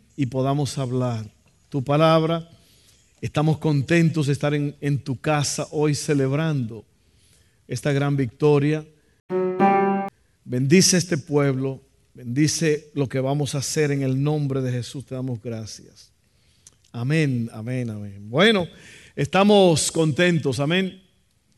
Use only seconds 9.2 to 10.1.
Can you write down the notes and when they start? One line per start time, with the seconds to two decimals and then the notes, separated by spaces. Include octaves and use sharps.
9.30 F#3
9.60 G3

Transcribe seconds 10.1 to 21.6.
Bendice este pueblo, bendice lo que vamos a hacer en el nombre de Jesús. Te damos gracias. Amén, amén, amén. Bueno, estamos contentos, amén.